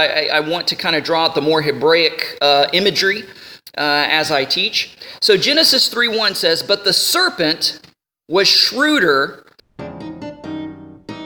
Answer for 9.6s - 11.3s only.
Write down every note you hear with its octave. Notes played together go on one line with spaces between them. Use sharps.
E2 C#3 F3 G#3 C4 D4
D#4
D4
F#2 D#3 G3 D#4
E3 G3 D#4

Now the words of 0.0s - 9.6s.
I want to kind of draw out the more Hebraic uh, imagery uh, as I teach. So Genesis 3:1 says, But the serpent was shrewder